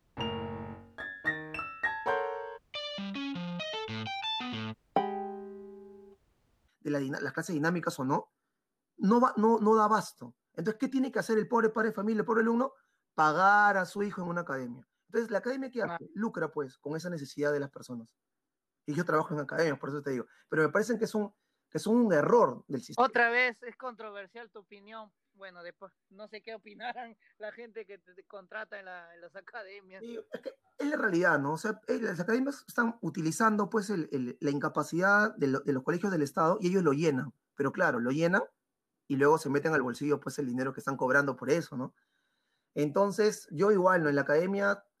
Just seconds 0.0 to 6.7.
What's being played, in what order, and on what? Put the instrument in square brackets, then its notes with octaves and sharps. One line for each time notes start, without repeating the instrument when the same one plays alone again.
[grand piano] F#1 A2 A#4 F7
G#6 A6
D#3 A6 A#6
E6 E7
A5 G#6 A#6
A4 A#4 C#5 F#5 C6 G6
[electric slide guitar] D5
G3
C#4
F3
D#5
A4
A2
G5
A5
B3
A2
[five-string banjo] G#3 G4 F#5 G5 B5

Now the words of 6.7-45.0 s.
de las clases dinámicas o no, no, va, no, no da abasto. Entonces, ¿qué tiene que hacer el pobre padre de familia, el pobre alumno? Pagar a su hijo en una academia. Entonces, la academia ¿qué hace? Lucra, pues, con esa necesidad de las personas. Y yo trabajo en academias, por eso te digo. Pero me parece que es un, que es un error del sistema. Otra vez, es controversial tu opinión. Bueno, después no sé qué opinarán la gente que te contrata en, las academias. es, la realidad, ¿no? O sea, eh, las academias están utilizando pues la incapacidad de, los colegios del Estado y ellos lo llenan. Pero claro, lo llenan y luego se meten al bolsillo pues el dinero que están cobrando por eso, ¿no? Entonces, yo igual, ¿no? En la academia